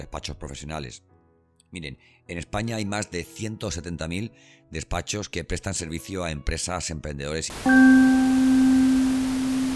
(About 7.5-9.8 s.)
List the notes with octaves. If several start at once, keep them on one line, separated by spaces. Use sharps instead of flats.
C4 G6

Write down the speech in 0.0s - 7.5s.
despachos profesionales. Miren, en España hay más de 170.000 despachos que prestan servicio a empresas, emprendedores